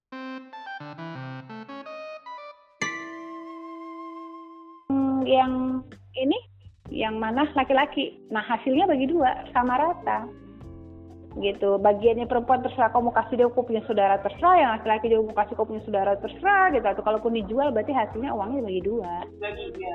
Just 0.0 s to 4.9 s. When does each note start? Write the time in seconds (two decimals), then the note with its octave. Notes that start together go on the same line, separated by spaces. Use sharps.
0.12 C4
0.53 A5
0.66 G5
0.80 D3
0.98 E3
1.15 C3
1.49 A3
1.69 C#4
1.86 D#5
2.26 B5
2.38 D5
2.82 E4 D5 C6 B6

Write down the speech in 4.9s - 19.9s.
yang ini yang mana laki-laki. Nah hasilnya bagi dua sama rata. Gitu. Bagiannya perempuan terserah kamu kasih dia kau punya saudara terserah yang laki-laki dia mau kasih kau punya saudara terserah gitu. Atau kalaupun dijual berarti hasilnya uangnya bagi dua.